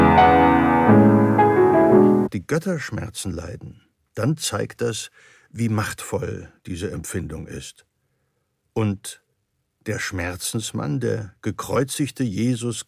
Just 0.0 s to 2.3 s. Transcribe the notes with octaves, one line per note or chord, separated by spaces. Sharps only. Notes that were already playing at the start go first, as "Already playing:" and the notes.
Already playing: E2 C#3 G#3
F#5
A2 G#3 C#4
G#4
F#4
E4
B2 G#3 D4 F#4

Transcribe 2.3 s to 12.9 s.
die Götter Schmerzen leiden, dann zeigt das, wie machtvoll diese Empfindung ist. Und der Schmerzensmann, der gekreuzigte Jesus